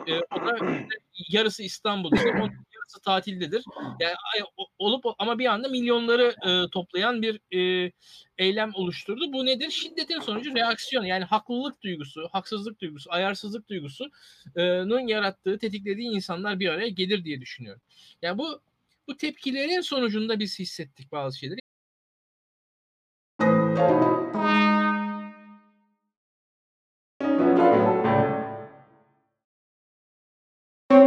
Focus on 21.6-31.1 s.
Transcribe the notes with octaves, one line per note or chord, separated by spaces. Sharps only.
A2 E3 B4 C5 D#6 A#6
C5 C#5 F5 A5
B2 D#4 E4
E4
G#3 D#4
C#4 D#4
F#2 F3 B3 C#4 E4
D4 F4 A4 B4 F5
A2 F#3 B3
A4
C#2 A2 D5
C4 C#5